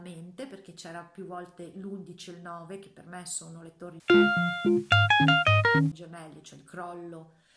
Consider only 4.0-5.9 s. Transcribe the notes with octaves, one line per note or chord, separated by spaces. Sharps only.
G#3 F4 F5
F3
G#3 F4
G#2 F5
G#5
D#3 C#4
F5
G#2 D#5
A#4
D#3 C#4